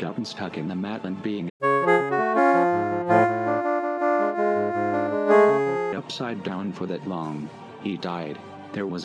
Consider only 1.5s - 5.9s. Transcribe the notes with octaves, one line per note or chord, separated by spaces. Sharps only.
C#3 C#5
F3
G#4
C#3
F#4
A3
C#4 F4
F3
G#2
F3
A2 F4
A2
D4
D4
D4
D4
G#3
G#3
G#2
G#2
D4
G#3
A3 G#4
C#3
F3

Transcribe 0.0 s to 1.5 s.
gotten stuck in the mat and being